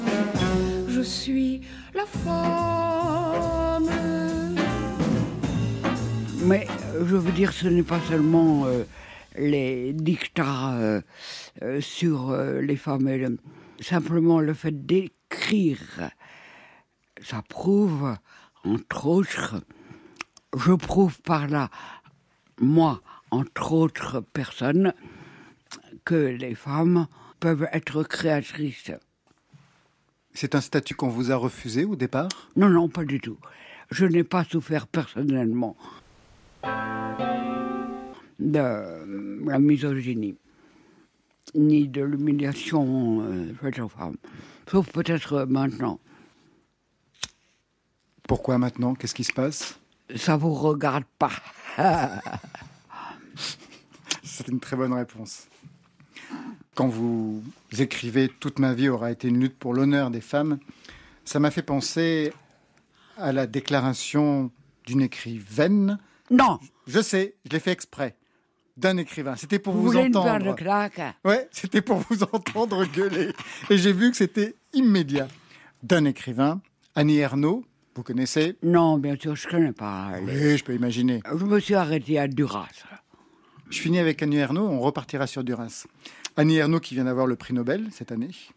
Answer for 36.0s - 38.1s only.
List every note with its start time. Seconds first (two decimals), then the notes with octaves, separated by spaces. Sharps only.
36.63 A2 C4 E5 G5 B5 G6
37.19 A#3 C4 F#4 G4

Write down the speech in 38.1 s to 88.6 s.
de la misogynie, ni de l'humiliation euh, faite aux femmes. Sauf peut-être maintenant. Pourquoi maintenant? Qu'est-ce qui se passe? Ça vous regarde pas. C'est une très bonne réponse. Quand vous écrivez Toute ma vie aura été une lutte pour l'honneur des femmes, ça m'a fait penser à la déclaration d'une écrivaine. Non Je sais, je l'ai fait exprès. D'un écrivain. C'était pour Vous vous, voulez une entendre. de Ouais, c'était pour vous entendre gueuler. Et j'ai vu que c'était immédiat. D'un écrivain, Annie Ernaux, vous connaissez? Non, bien sûr, je ne connais pas. les- Oui, je peux imaginer. Je me suis arrêté à Duras. Je finis avec Annie Ernaux, on repartira sur Duras. Annie Ernaux qui vient d'avoir le prix Nobel cette année